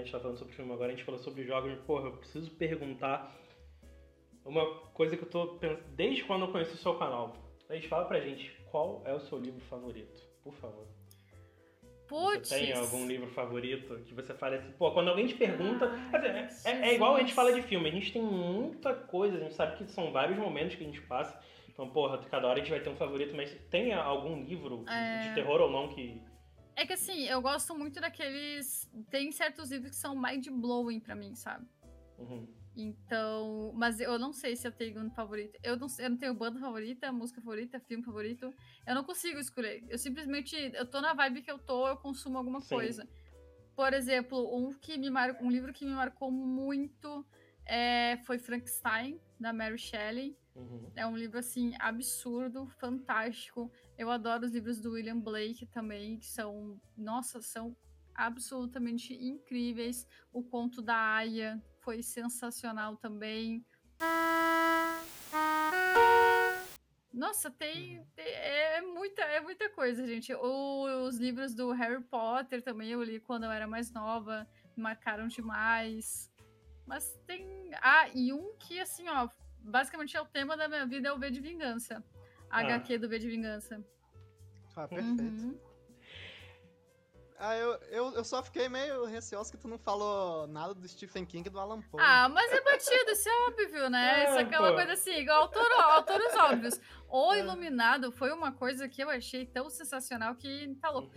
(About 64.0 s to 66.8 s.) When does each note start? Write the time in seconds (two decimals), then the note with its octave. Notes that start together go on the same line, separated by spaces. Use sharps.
64.02 E4
65.34 D#4
65.72 F#4
65.95 A#4